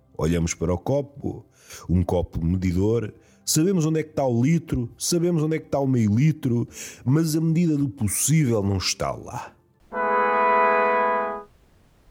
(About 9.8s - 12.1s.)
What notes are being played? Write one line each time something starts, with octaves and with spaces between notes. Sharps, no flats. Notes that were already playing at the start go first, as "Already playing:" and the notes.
G#3 A3 B3 E4 G#4 B4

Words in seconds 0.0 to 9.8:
Olhamos para o copo, um copo medidor, sabemos onde é que está o litro, sabemos onde é que está o meio litro, mas a medida do possível não está lá.